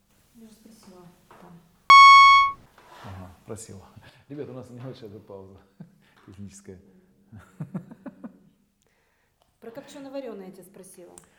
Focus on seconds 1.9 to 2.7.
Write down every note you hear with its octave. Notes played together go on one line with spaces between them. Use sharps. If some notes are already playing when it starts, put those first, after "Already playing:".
Already playing: C#6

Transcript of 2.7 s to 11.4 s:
Ага, спросила. Ребята, у нас небольшая тут пауза техническая. Про копчено-вареное я тебя спросила.